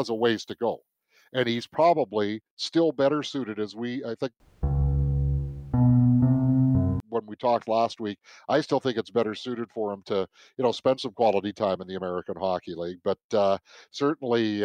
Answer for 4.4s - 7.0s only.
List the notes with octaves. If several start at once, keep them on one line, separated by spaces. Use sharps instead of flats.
C#2
B2
C3
F#2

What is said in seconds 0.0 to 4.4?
has a ways to go. And he's probably still better suited as we I think